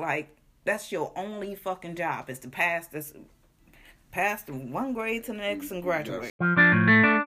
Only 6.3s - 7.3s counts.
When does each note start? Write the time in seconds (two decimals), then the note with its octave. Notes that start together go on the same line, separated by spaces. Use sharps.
6.40 F3
6.57 F3 D4
6.72 A2
6.88 A3
7.04 D4